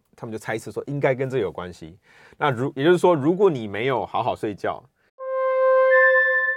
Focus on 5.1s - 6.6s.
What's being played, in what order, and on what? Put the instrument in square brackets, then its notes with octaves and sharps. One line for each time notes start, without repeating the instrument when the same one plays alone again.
[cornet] C5
[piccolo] A6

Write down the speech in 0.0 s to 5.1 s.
他们就猜测说，应该跟这有关系。那如也就是说，如果你没有好好睡觉，